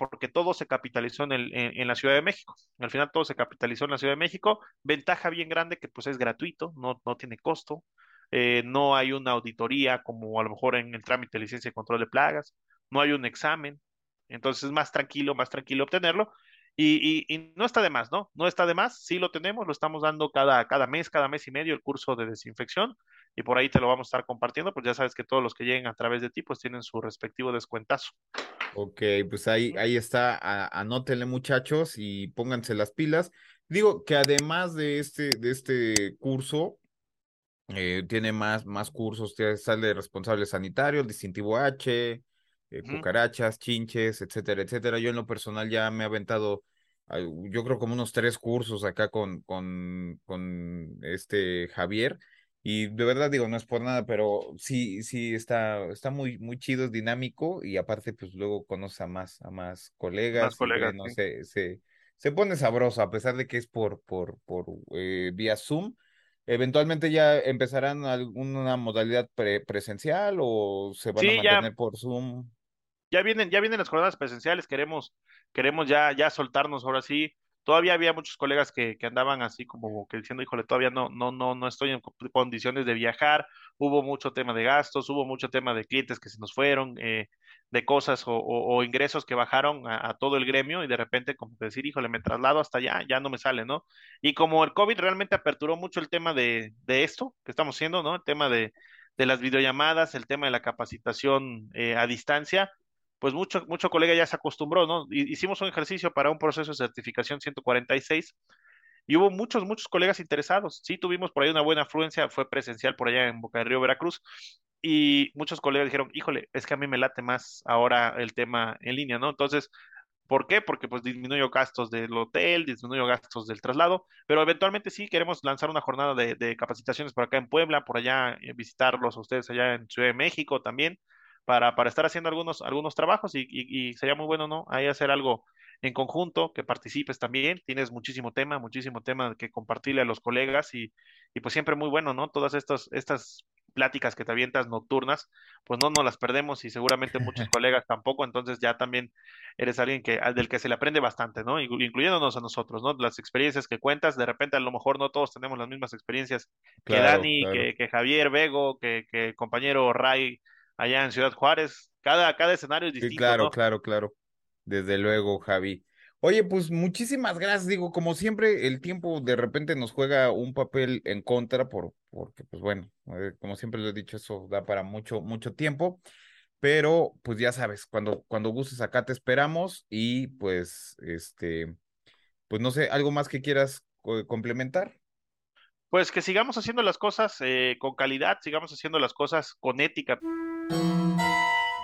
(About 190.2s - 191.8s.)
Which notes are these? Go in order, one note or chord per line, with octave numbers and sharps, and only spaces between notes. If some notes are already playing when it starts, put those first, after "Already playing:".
E4
E3 F3 C#6
B4 E5 F5 A#5 B5